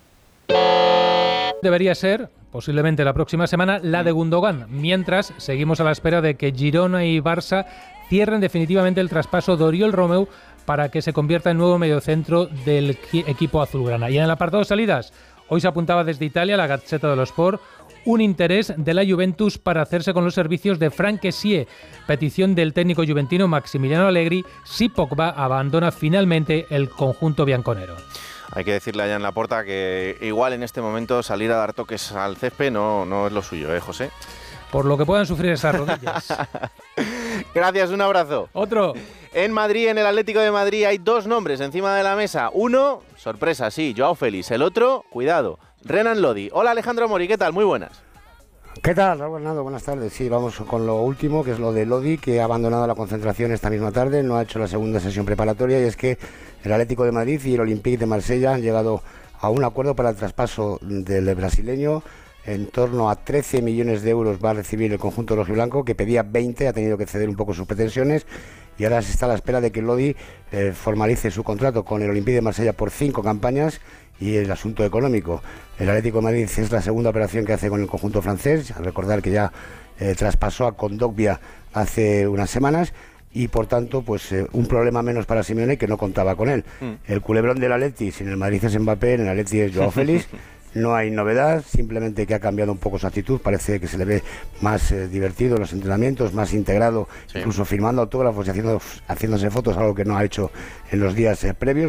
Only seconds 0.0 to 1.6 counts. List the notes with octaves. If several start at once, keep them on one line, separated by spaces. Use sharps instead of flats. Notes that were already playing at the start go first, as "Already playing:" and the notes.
F3 A4 C5 C#5 F#5